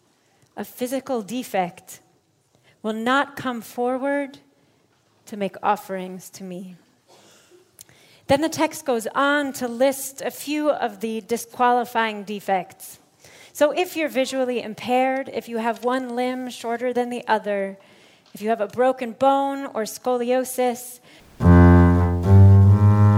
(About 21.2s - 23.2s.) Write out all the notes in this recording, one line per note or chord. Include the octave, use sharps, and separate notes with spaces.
F2
G2
G#2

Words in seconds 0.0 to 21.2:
a physical defect, will not come forward to make offerings to me. Then the text goes on to list a few of the disqualifying defects. So, if you're visually impaired, if you have one limb shorter than the other, if you have a broken bone or scoliosis,